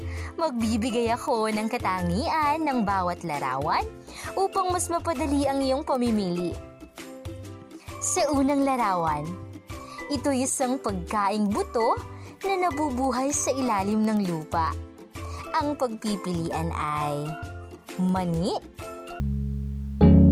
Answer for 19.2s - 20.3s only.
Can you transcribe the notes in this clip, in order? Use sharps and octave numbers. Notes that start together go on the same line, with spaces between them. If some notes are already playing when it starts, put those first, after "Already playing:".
Already playing: C#2 C#3 G#3
E2 D#3 F#3 A3 C#4 G#4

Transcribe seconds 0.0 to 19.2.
Magbibigay ako ng katangian ng bawat larawan upang mas mapadali ang iyong pamimili. Sa unang larawan, ito isang pagkaing buto na nabubuhay sa ilalim ng lupa. Ang pagpipilian ay mani,